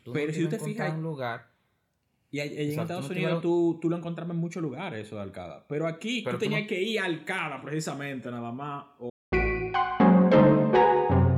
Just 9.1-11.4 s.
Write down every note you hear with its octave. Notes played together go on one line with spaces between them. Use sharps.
A1 F#4 B6 D7 D#7
F#5 G5 C6
F#3 G#3 A#3 C#4 C5
D3 G3 A3 D#4 A4 C5
F#4 G#4 B4 F#5 G#5 A#5
F#2 C3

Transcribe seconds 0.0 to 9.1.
Tú Pero no si tú te fijas- un lugar. Y ahí- ahí en Estados no Unidos tú, tú lo encontrabas en muchos lugares, eso de Alcada. Pero aquí Pero tú tú tenías no- que ir a Alcada precisamente, nada más, o,